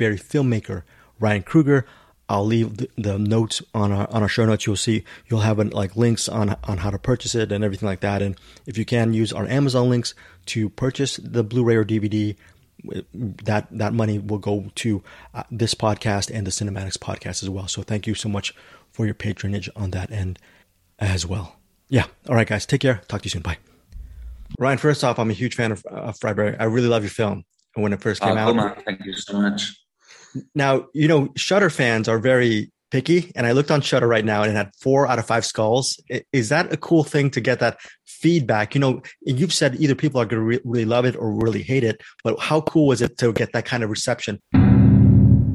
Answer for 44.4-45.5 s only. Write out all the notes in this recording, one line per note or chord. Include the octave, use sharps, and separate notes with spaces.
D1 G2 B2 C4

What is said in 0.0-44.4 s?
Barry filmmaker Ryan Kruger. I'll leave the, the, notes on our on our show notes. You'll see you'll have like links on on how to purchase it and everything like that. And if you can use our Amazon links to purchase the Blu-ray or DVD, that that money will go to uh, this podcast and the Cinematics podcast as well. So thank you so much for your patronage on that end as well. Yeah. All right, guys. Take care. Talk to you soon. Bye. Ryan, first off, I'm a huge fan of, of Fried Barry. I really love your film when it first came oh, out. Thank you so much. Now, you know, Shudder fans are very picky, and I looked on Shudder right now and it had four out of five skulls. Is that a cool thing to get that feedback? You know, you've said either people are going to re- really love it or really hate it, but how cool was it to get that kind of reception?